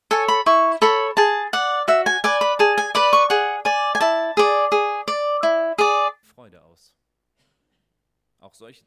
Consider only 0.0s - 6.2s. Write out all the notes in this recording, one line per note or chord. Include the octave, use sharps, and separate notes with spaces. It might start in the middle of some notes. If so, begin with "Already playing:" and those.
A4 C#5 G#5
B5
E4 C#6
A4 C#5 B5
G#4 A5
D5 F#5
F#4 E5
G#5
B4 D5 G#5
B5
G#4 A5
G#5
B4 D5 B5
C#6
G#4 F#5
D5 G#5
G#5
E4 A5
G#4 D5
G#4
D5
E4
G#4 D5